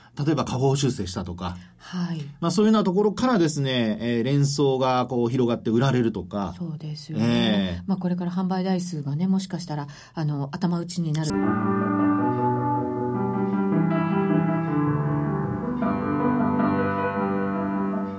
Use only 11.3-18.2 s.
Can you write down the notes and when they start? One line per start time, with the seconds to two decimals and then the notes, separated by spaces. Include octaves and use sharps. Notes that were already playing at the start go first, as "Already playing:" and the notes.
Already playing: G3 D4
11.42 A2
11.61 G3
11.81 D4
11.99 D4
12.18 B2
12.38 B2
12.56 D4
12.76 B2
12.96 B2
13.14 G3
13.33 G3
13.53 G3
13.72 E3
13.90 E4
14.10 G3
14.30 E3
14.48 E4
14.68 D3
14.86 D2
15.05 D2
15.25 G3
15.44 D2
15.63 B3
15.82 G2
16.02 D3
16.20 B3
16.40 G2
16.59 G2
16.78 B4
16.98 B4
17.16 G3
17.36 B4
17.55 E4
17.74 G3
17.93 G2